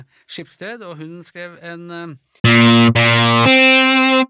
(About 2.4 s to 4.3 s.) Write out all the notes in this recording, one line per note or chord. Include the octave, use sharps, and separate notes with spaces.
A#2
A#2
C4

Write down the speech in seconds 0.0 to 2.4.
Skipsted, og hun skrev en